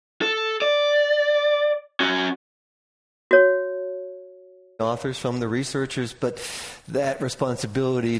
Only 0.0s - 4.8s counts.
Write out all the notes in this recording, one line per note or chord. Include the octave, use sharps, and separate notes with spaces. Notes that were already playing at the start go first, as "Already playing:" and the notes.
A4
D5
C#4 F#4
F#4 C#5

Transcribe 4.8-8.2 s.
authors, from the researchers, but that responsibility